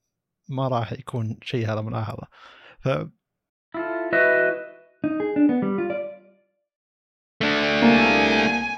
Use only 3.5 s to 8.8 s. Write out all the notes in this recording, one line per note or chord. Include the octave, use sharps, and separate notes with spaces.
E4 F4 A4
E4 F#4 B4 D#5 E5
D#4
G#4
D4
B3
G3
F4
D5
A3 D4
C2 A#3 G#5 A5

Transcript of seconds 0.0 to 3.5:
ما راح يكون شيء هذا ملاحظه ف